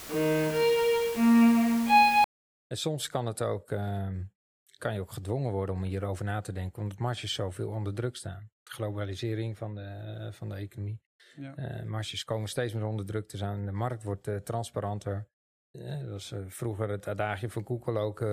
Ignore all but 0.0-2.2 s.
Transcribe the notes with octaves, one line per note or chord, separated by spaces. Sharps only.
D#3
A#4
A#3
G#5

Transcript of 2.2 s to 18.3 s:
En soms kan het ook. Ehm, kan je ook gedwongen worden om hierover na te denken, omdat marges zoveel onder druk staan. De globalisering van de, van de economie. Ja. Uh, marges komen steeds meer onder druk te staan. De markt wordt transparanter. Uh, dat was vroeger het adagie van Google ook,